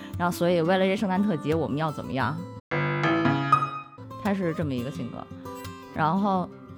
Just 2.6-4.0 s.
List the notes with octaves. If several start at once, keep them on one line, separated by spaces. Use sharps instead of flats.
G1
A1
C#3
D#6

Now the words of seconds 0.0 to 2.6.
然后所以为了这圣诞特辑我们要怎么样？